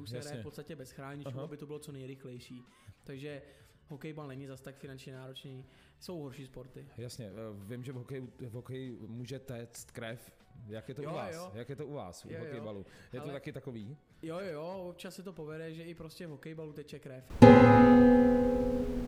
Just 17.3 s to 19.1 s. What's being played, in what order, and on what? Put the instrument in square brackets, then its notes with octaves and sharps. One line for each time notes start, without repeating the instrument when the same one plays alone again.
[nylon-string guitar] B3 C4 G#4